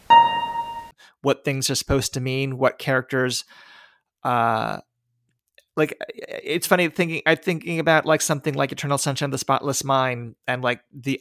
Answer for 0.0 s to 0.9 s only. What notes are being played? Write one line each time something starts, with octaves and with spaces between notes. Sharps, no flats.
A#5